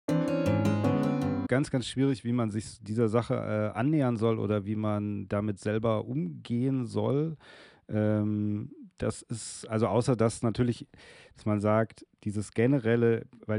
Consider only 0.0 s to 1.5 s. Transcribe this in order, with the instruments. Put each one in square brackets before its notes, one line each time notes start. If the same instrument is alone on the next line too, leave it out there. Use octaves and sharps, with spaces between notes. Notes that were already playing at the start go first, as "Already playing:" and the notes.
[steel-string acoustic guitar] E3 [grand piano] C4 D4
[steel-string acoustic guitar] C#4
G#2
G#3
[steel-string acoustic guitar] D3 [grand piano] B3 C#4
[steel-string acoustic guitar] C4
G2